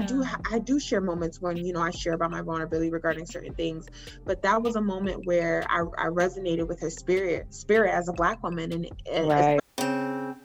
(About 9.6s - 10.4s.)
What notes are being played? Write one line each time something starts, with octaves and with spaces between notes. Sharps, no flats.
C#3 C4